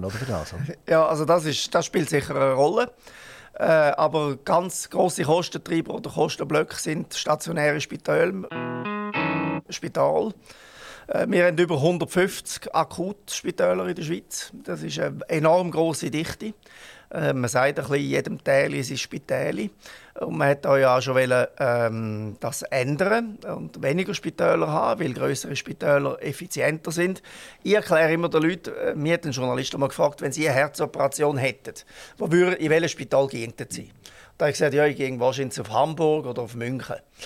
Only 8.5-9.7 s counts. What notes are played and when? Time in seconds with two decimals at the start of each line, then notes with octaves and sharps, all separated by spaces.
8.51 B2 E3
8.85 G#3
9.14 F#2 D#3 E3 C#4 D#4 A4